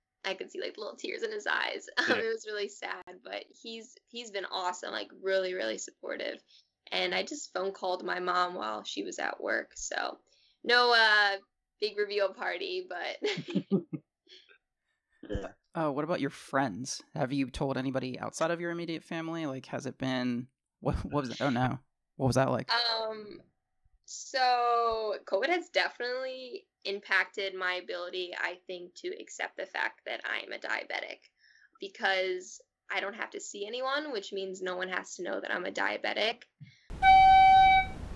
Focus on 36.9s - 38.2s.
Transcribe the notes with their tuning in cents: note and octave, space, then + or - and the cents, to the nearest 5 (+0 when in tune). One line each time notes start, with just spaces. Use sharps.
G5 -40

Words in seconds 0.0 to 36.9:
I could see like little tears in his eyes. Um, it was really sad, but he's he's been awesome, like really, really supportive. And I just phone called my mom while she was at work. So no uh big reveal party, but. yeah. Oh, what about your friends? Have you told anybody outside of your immediate family? Like, has it been what? What was it? Oh no, what was that like? Um, so COVID has definitely impacted my ability, I think, to accept the fact that I'm a diabetic because I don't have to see anyone, which means no one has to know that I'm a diabetic.